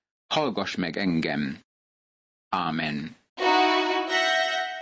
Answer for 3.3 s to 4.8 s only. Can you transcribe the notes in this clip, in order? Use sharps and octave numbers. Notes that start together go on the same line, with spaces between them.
D#4 E4 F#4
E5 F#5 G6 A#6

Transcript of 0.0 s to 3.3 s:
Hallgass meg engem! Um, Amen